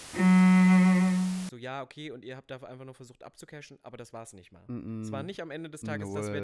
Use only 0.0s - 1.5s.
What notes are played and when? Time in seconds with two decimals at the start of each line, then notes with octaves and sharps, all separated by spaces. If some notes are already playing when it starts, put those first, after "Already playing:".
0.15 F#3